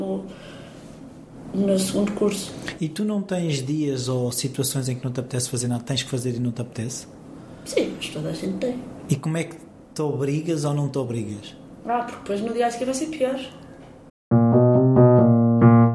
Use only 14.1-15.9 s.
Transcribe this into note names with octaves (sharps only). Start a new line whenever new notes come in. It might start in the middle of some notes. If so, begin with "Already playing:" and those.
A#2
B2
C3
B2
A#2
A#2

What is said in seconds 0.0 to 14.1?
o meu segundo curso. E tu não tens dias ou situações em que não te apetece fazer nada, tens que fazer e não te apetece? Sim, mas toda a gente tem. E como é que te obrigas ou não te obrigas? Ah, porque depois no dia a seguir vai ser pior.